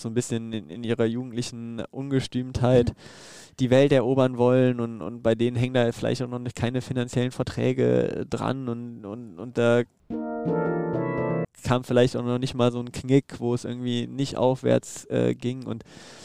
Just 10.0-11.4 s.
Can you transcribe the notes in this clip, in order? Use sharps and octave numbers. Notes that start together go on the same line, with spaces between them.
A#3 D#4 A#4
E3 F3 C#4 D4 A4 A#4
E3 D4 F4 G4
C3 E4 C#5 E5
C3 A#3 A4 C5 D5
E3